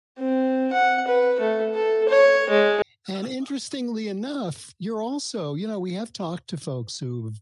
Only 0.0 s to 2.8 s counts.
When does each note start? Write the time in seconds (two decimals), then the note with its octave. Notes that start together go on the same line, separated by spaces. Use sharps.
0.18 C4
0.72 F#5
1.07 B4
1.40 A3
1.74 A4
2.09 C#5
2.50 G#3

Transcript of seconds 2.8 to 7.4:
And interestingly enough, you're also, you know, we have talked to folks who've